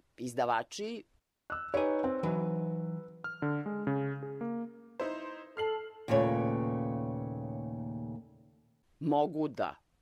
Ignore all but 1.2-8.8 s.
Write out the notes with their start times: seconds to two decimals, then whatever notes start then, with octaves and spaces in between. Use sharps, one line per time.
1.50 E6 F#6
1.74 D#4 G4 B4 C#5 G#5
2.04 C4
2.23 E3 F#3 D#4 B4
3.24 F6
3.42 D3
3.66 G#3
3.87 C#3
4.22 G#4
4.41 A#3
5.00 D#4 E4 C5
5.57 A4 F6 C7 F#7
6.08 D#2 A#2 C#3 A3 B4 C#5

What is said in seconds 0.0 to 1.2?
Izdavači